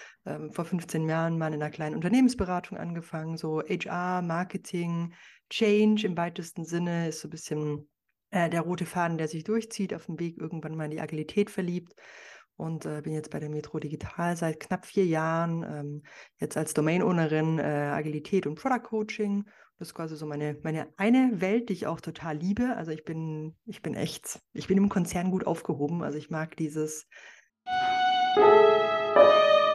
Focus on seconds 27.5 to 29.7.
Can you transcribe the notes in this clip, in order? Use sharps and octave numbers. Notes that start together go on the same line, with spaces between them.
F#5
G#4
A4 E5
D5 D#5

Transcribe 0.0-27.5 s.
Ähm, vor 15 Jahren mal in einer kleinen Unternehmensberatung angefangen, so HR, Marketing, Change im weitesten Sinne ist so ein bisschen äh, der rote Faden, der sich durchzieht, auf dem Weg irgendwann mal in die Agilität verliebt und äh, bin jetzt bei der Metro Digital seit knapp vier Jahren, ähm, jetzt als Domain-Ownerin äh, Agilität und Product Coaching. Das ist quasi so meine, meine eine Welt, die ich auch total liebe. Also ich bin, ich bin echt, ich bin im Konzern gut aufgehoben. Also ich mag dieses,